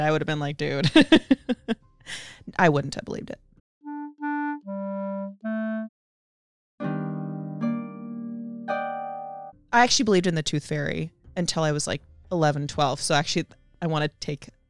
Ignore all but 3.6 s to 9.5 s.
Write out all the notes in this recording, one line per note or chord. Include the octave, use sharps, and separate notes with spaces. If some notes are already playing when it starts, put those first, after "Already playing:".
D4
D4
G3
A3
D#3 G3 B3 D4
A#3 D5
D5 D#5 F#5 G5